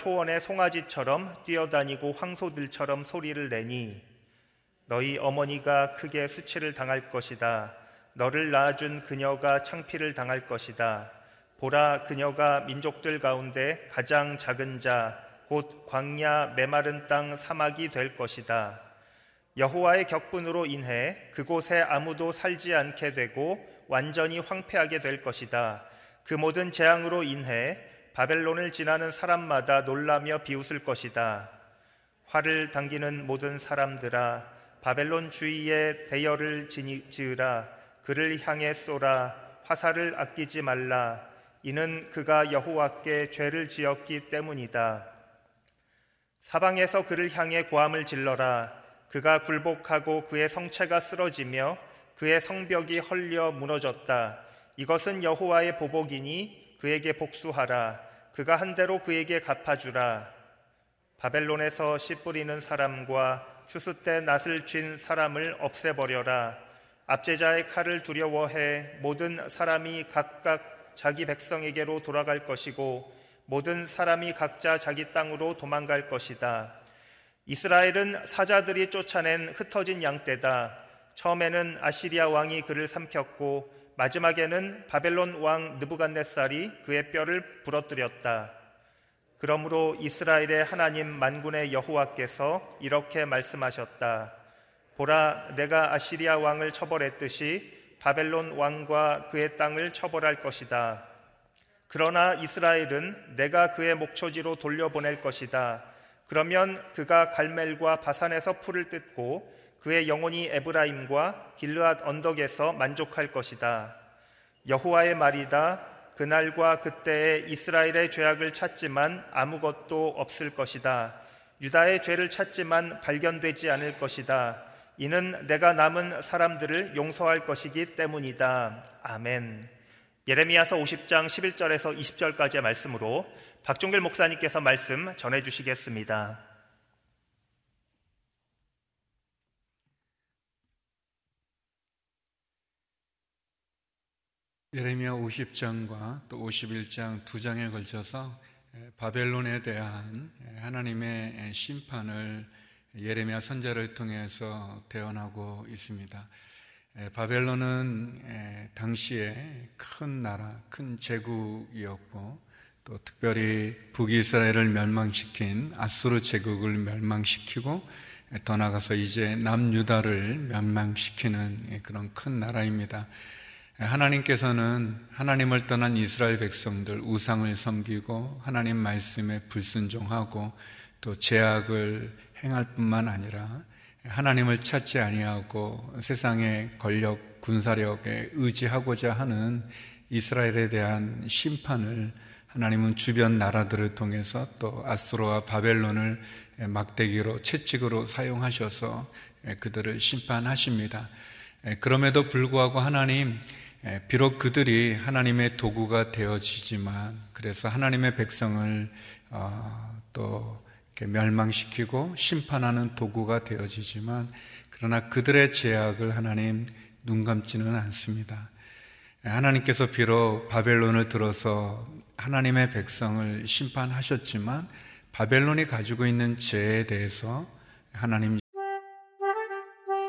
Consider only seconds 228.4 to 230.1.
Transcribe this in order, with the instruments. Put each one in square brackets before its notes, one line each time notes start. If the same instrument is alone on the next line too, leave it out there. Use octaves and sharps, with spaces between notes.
[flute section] G4
G4
A4
G4
G4